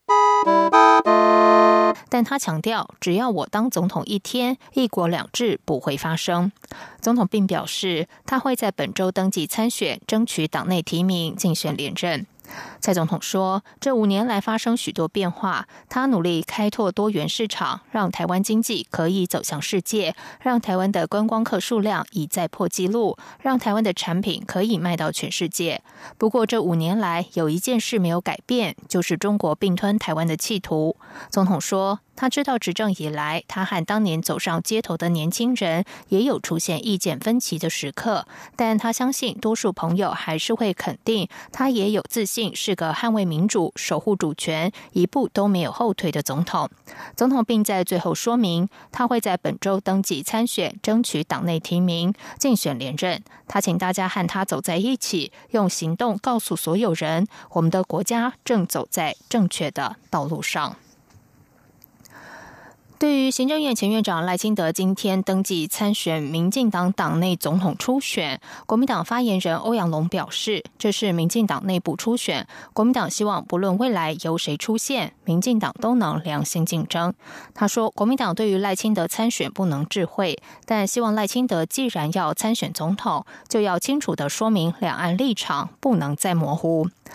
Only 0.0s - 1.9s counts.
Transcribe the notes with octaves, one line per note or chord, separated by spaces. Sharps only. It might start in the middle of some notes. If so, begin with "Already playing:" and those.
G#4 B5
G3 E4
E4 A4 G5 D#6
A3 F4 D#5